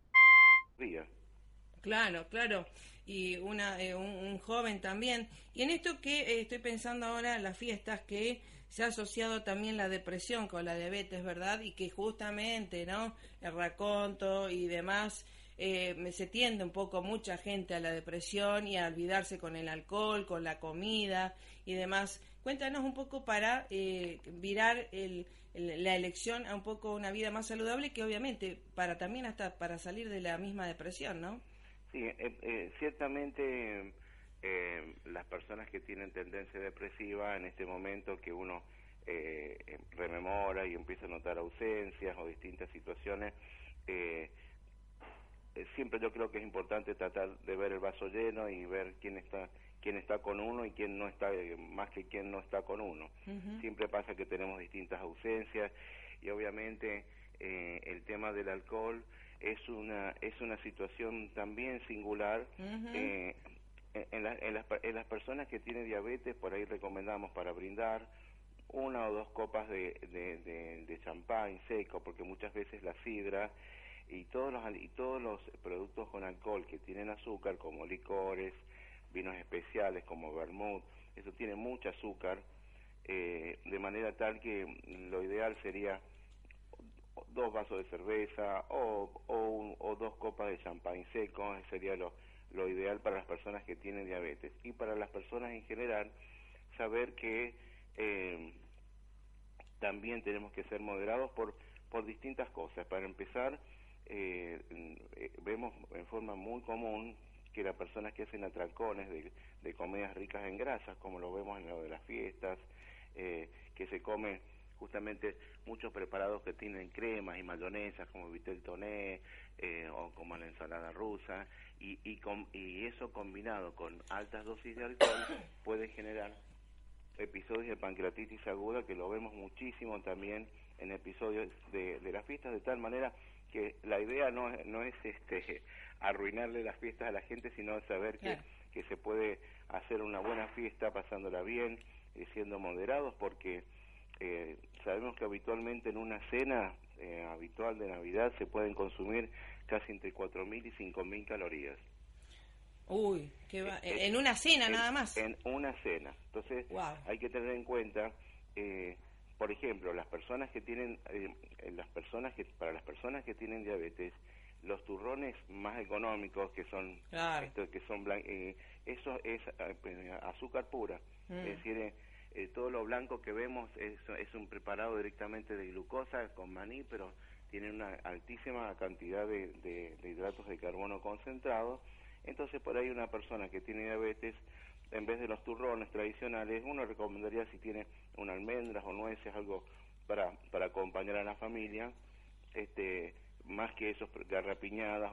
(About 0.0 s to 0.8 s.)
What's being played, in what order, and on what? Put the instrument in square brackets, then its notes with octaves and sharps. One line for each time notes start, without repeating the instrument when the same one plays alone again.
[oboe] C6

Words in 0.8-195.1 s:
día. Claro, claro. Y una, eh, un, joven también. Y en esto que eh, estoy pensando ahora, las fiestas, que se ha asociado también la depresión con la diabetes, ¿verdad? Y que justamente, ¿no? El raconto y demás, eh, se tiende un poco mucha gente a la depresión y a olvidarse con el alcohol, con la comida y demás. Cuéntanos un poco para virar el, la elección a un poco una vida más saludable que obviamente para también hasta para salir de la misma depresión, ¿no? Sí, eh, eh, ciertamente eh, las personas que tienen tendencia depresiva en este momento que uno rememora y empieza a notar ausencias o distintas situaciones, siempre yo creo que es importante tratar de ver el vaso lleno y ver quién está quién está con uno y quién no está más que quién no está con uno. Siempre pasa que tenemos distintas ausencias y obviamente el tema del alcohol es una es una situación también singular eh, en, en, las, en las personas que tienen diabetes por ahí recomendamos para brindar una o dos copas de, de, de, champán seco porque muchas veces la sidra y todos los y todos los productos con alcohol que tienen azúcar como licores vinos especiales como vermouth eso tiene mucho azúcar eh, de manera tal que lo ideal sería dos vasos de cerveza o, o, o dos copas de champán seco sería lo, lo ideal para las personas que tienen diabetes. Y para las personas en general saber que eh, también tenemos que ser moderados por por distintas cosas. Para empezar eh, eh, vemos en forma muy común que las personas que hacen atracones de, de comidas ricas en grasas, como lo vemos en lo de las fiestas, eh, que se come justamente muchos preparados que tienen cremas y mayonesas como vitel toné eh, o como la ensalada rusa y, y, com, y eso combinado con altas dosis de alcohol puede generar episodios de pancreatitis aguda que lo vemos muchísimo también en episodios de, de las fiestas de tal manera que la idea no, no es este arruinarle las fiestas a la gente, sino saber que, que se puede hacer una buena fiesta pasándola bien y siendo moderados, porque eh, sabemos que habitualmente en una cena eh, habitual de Navidad se pueden consumir casi entre 4.000 y 5.000 calorías. Uy, qué va- Eh, en una cena en- nada más. En una cena. Entonces, Wow. hay que tener en cuenta, eh, por ejemplo, las personas que tienen, eh, eh, las personas que, para las personas que tienen diabetes, los turrones más económicos que son, Claro. esto, que son blan- eh, eso es eh, eh, azúcar pura, Mm. es decir, eh, todo lo blanco que vemos es, es un preparado directamente de glucosa con maní, pero tiene una altísima cantidad de, de- de hidratos de carbono concentrados. Entonces, por ahí una persona que tiene diabetes, en vez de los turrones tradicionales, uno recomendaría si tiene una almendras o nueces, algo para, para acompañar a la familia, este, más que esos garrapiñadas